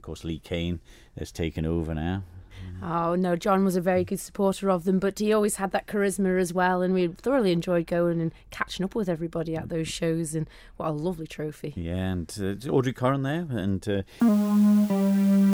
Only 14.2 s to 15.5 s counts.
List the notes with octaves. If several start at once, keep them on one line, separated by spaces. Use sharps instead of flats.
A#3
G#3
G3